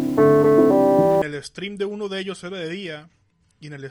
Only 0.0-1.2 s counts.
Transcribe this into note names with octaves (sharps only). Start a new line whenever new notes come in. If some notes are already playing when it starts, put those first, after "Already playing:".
Already playing: D3 C4 E4
D3 A3
A3
C4 E4
G3
E3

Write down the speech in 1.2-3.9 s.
el stream de uno de ellos era de día y en el